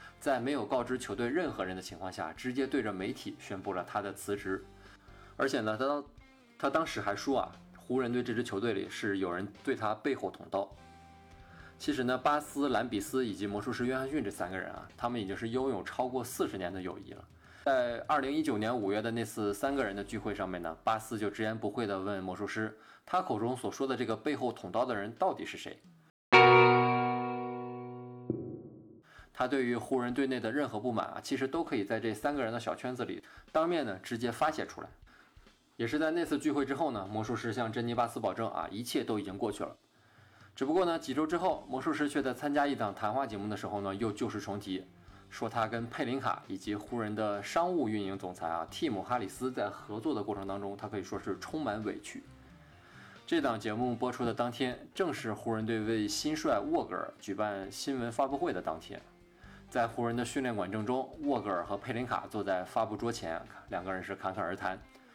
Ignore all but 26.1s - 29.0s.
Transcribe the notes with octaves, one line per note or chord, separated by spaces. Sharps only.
B2 F#4 A#4